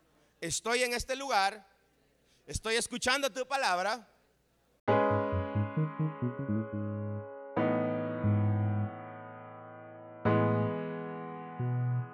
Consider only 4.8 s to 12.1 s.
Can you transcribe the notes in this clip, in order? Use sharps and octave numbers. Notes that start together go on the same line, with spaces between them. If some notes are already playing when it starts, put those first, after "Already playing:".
A2 G#3 C#4 G#4 B4
G#2
F#2
G#2
D#3
D#3
B2
C#3
G#2
A2
G#2
A2 E3 B3 D#4
G#2
A2 E3 G#3 B3
B2